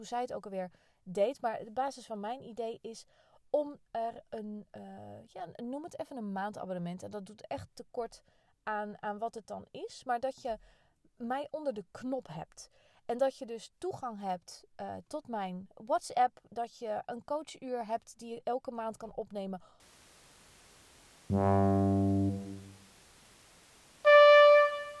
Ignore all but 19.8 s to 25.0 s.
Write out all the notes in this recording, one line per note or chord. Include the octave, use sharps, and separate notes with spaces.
G2
D5